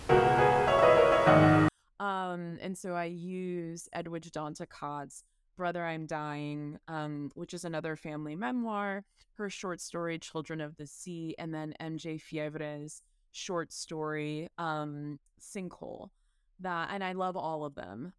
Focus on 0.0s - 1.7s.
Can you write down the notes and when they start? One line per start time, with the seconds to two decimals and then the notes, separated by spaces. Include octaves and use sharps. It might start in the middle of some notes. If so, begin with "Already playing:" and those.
0.09 C#2 B2 F#4 A#4
0.38 G#4 B4
0.67 C#5 E5
0.78 E5
0.82 B4 D#5
0.97 A#4 C#5
1.12 C#5 E5
1.26 A#1 G#2 D#3 D#5 F#5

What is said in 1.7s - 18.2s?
Um and so I use Edwidge Danticat's Brother I'm Dying, um, which is another family memoir, her short story Children of the Sea, and then MJ Fievre's short story um, Sinkhole. That and I love all of them.